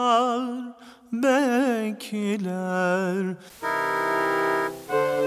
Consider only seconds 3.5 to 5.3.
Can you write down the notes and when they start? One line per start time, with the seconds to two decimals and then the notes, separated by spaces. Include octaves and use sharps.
3.63 C3 E3 D#4 E4 G4 A#4
4.89 D3 C5 F#5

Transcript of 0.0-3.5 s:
bekler